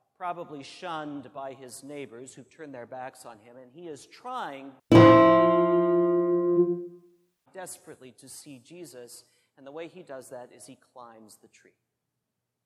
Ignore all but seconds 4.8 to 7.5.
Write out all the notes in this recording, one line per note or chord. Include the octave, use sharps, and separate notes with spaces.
F3 E4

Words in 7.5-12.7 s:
desperately to see Jesus. And the way he does that is he climbs the tree.